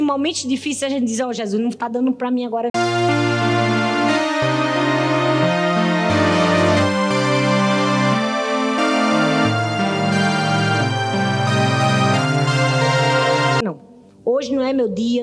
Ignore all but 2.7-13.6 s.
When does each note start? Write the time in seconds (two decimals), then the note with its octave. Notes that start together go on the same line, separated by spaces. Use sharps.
2.74 A#2 F4 F5
3.08 D4
3.41 A3
3.75 A#2
4.08 D4 D#4 D#5
4.42 C3
4.76 F4
5.09 F4
5.43 F3
5.76 A3
6.10 G2 D4 D5
6.32 D#4 D#5
6.43 D4
6.55 D#4 D#5
6.76 G3 C5 C6
7.10 C3 D5 D6
7.44 G3
7.78 C4
8.12 A3
8.45 A3
8.78 D#4 F5 F6
9.12 D#3
9.45 A2
9.79 G3
10.12 A2 G5 G6
10.46 A2
10.80 C3
11.13 G3
11.47 C3 D#5 D#6
11.80 C3 D#5 D#6
12.13 D3 F5 F6
12.47 D3 C5 C6
12.81 D3 A#4 A#5
13.15 D3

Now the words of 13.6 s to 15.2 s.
não. Hoje não é meu dia,